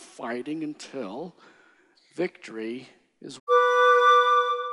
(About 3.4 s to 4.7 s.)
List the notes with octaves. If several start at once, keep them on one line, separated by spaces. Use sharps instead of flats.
B4 D6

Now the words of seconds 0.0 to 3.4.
fighting until victory is